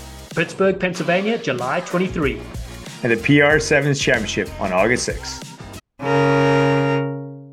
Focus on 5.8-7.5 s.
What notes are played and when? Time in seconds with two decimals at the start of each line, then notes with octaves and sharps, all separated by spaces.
6.03 C#3 A#4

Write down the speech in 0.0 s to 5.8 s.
Pittsburgh, Pennsylvania, July 23. And the PR Sevens Championship on August 6.